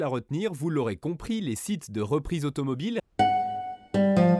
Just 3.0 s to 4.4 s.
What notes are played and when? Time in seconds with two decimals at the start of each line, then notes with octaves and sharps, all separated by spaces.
3.19 F#5
3.94 G3
4.16 F3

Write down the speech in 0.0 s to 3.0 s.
à retenir, vous l'aurez compris, les sites de reprise automobile